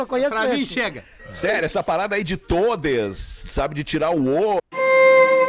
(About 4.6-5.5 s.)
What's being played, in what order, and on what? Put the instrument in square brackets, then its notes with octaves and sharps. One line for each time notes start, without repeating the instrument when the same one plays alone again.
[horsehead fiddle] C5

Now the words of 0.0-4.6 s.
conheço Pra mim esse. chega. Sério, essa parada aí de todas, sabe? De tirar o